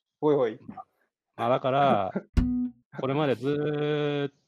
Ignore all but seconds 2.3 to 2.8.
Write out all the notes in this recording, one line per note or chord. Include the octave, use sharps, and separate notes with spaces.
B3